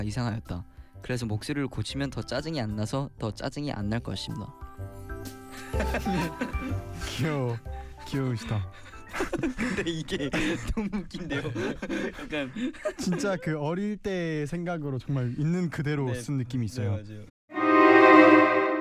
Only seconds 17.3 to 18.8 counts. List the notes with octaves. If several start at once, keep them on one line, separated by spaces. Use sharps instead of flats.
D#4 E4 F#4 G4 C5 D#5